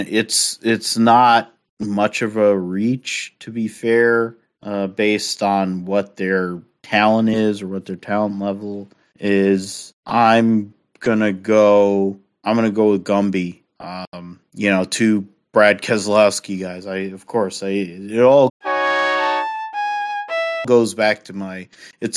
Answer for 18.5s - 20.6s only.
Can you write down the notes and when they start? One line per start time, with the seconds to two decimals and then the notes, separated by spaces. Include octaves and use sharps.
18.63 D#4 F#4 C#5 G#5
19.19 A5
19.74 G#5
20.29 E5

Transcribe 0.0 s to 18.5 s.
it's it's not much of a reach to be fair, uh, based on what their talent is or what their talent level is. I'm gonna go. I'm gonna go with Gumby. Um, you know, two Brad Keselowski guys. I of course I it all